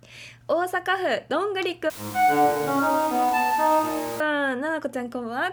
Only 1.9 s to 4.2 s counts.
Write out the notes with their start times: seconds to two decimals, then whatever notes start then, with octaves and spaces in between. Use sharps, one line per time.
1.96 G#2
2.15 F#5
2.29 D3
2.46 A#2
2.66 C#4
2.82 D#4
3.10 B3
3.33 A5
3.58 D#4
3.82 A#2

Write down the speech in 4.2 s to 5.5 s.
ななこちゃんこんばんは。